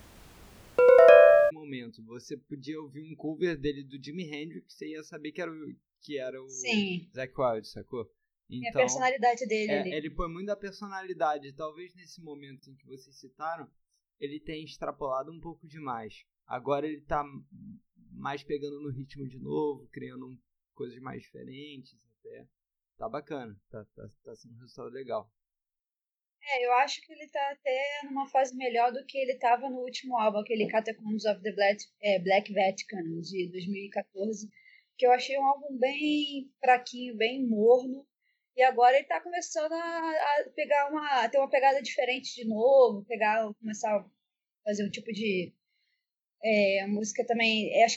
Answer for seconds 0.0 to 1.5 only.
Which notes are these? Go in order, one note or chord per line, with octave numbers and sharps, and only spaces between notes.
B4
C5
E5
D5